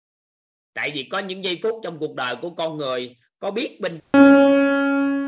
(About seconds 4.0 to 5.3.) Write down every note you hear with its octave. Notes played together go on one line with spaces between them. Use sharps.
C#4